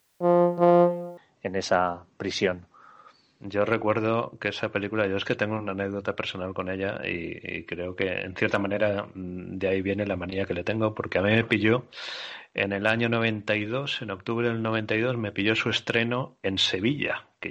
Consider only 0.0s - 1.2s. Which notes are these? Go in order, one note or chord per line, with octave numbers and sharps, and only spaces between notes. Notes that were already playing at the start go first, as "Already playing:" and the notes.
F3
F3